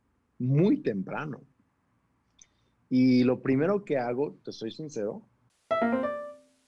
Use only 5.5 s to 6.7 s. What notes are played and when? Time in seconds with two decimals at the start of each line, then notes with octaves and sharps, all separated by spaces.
5.71 E5
5.82 A#3
5.92 C4
6.03 D5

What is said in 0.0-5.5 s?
muy temprano. Y lo primero que hago, te soy sincero,